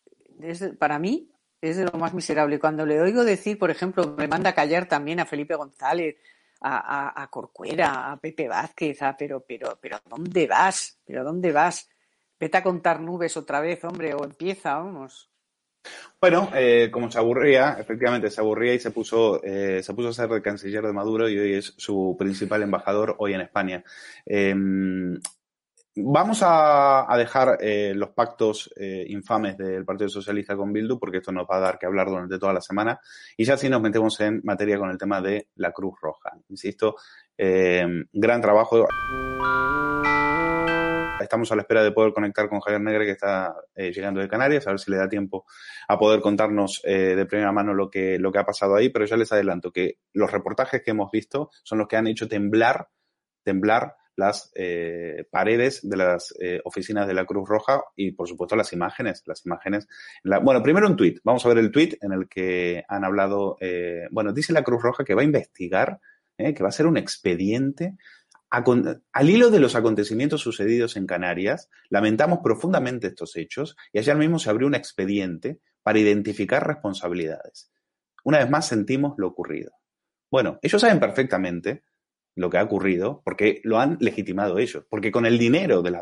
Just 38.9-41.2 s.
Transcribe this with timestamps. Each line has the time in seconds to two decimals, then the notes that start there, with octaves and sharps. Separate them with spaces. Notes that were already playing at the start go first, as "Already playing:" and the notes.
Already playing: D6 G6 D7 G7
39.09 C3
39.40 B5 D6 F6
39.72 D3
40.04 A5 E6 B6 D7
40.36 E3
40.67 G6 B6 E7 G7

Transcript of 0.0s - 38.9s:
desde- para mí, es de lo más miserable. Cuando le oigo decir, por ejemplo, me manda a callar también a Felipe González, a, a, Corcuera, a Pepe Vázquez, a, pero, pero, pero, ¿dónde vas? ¿Pero dónde vas? Vete a contar nubes otra vez, hombre, o empieza, vamos. Bueno, eh, como se aburría, efectivamente se aburría y se puso, eh, se puso a ser el canciller de Maduro y hoy es su principal embajador hoy en España. Eh, vamos a, dejar eh, los pactos eh, infames del Partido Socialista con Bildu porque esto nos va a dar que hablar durante toda la semana y ya sí nos metemos en materia con el tema de la Cruz Roja. Insisto, eh, gran trabajo.